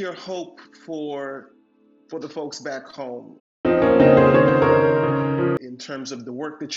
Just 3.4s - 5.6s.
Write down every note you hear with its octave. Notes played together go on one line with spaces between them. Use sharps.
F3 C4 D#4
A#3 C#4
C#3 C4 D#4
G#4 C5
D#3 C#5
C5
A#4 C#5
D#3
C#3
F3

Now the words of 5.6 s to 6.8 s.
in terms of the work that